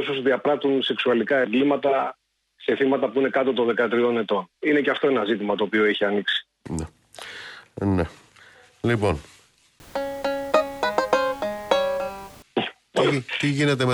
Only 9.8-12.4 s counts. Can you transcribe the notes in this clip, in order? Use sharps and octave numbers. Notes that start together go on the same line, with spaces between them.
C#4
C#4
C#4 D#5
G#3 B4
C5
C#4 C5
G#3
G3 C#5
G3